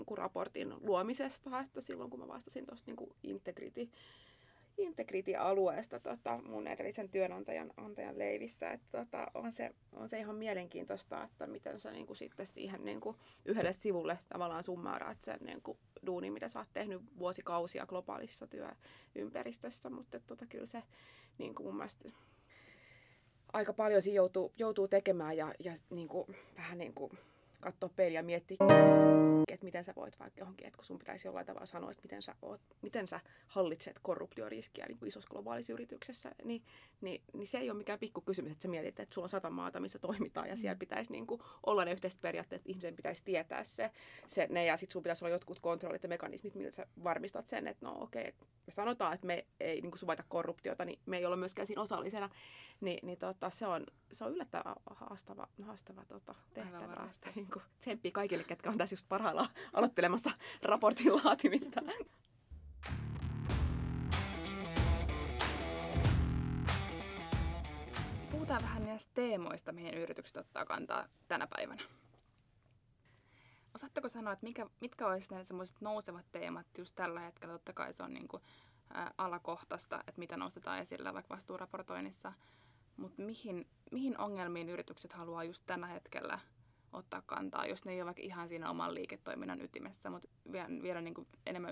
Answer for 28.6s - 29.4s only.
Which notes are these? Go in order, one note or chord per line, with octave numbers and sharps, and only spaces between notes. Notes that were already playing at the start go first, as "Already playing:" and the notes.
Already playing: G3 C#4
D#3 D#5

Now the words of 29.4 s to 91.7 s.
että miten sä voit vaikka johonkin, että kun sun pitäisi jollain tavalla sanoa, että miten sä, oot, miten sä hallitset korruptioriskiä niin kuin isossa globaalissa yrityksessä, niin, niin, niin, se ei ole mikään pikku kysymys, että sä mietit, että sulla on sata maata, missä toimitaan ja siellä mm. pitäisi niin kuin, olla ne yhteiset periaatteet, että ihmisen pitäisi tietää se, se ne ja sitten sun pitäisi olla jotkut kontrollit ja mekanismit, millä sä varmistat sen, että no okei, okay, me sanotaan, että me ei niin kuin suvaita korruptiota, niin me ei olla myöskään siinä osallisena, Ni, niin tota, se, on, se on yllättävän haastava, haastava tota, tehtävä. Että, niin kuin, tsemppii kaikille, ketkä on tässä just parhaillaan aloittelemassa raportin laatimista. Puhutaan vähän näistä teemoista, mihin yritykset ottaa kantaa tänä päivänä. Osaatteko sanoa, että mikä, mitkä olisivat ne semmoiset nousevat teemat just tällä hetkellä? Totta kai se on niin kuin, ä, alakohtaista, että mitä nostetaan esille vaikka vastuuraportoinnissa. Mutta mihin, mihin ongelmiin yritykset haluaa just tällä hetkellä ottaa kantaa, jos ne ei ole vaikka ihan siinä oman liiketoiminnan ytimessä, mutta vielä, vielä niin kuin enemmän